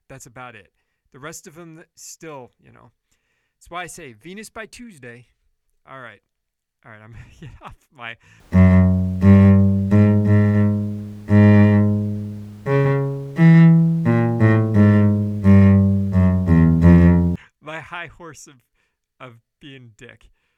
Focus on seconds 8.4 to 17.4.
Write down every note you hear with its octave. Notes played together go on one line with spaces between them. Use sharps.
F#2
G2
G#2
G#2
G#2
C#3
E3
A#2
A2
G#2
G2
F#2
E2
F2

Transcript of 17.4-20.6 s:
my high horse of of being dick.